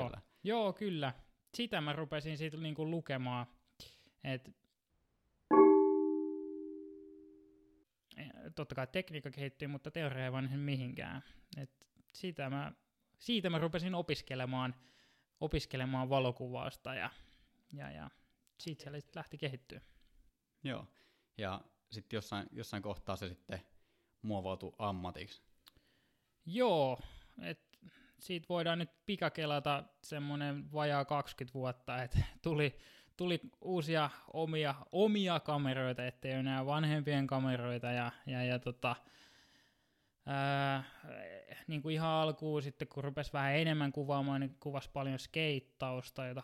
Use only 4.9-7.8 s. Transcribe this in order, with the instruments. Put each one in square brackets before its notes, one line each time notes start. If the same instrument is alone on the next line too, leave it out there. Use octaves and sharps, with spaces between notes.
[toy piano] D#4 G4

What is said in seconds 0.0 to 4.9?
kyllä. Joo, kyllä. Sitä mä rupesin siitä niinku lukemaan. Et,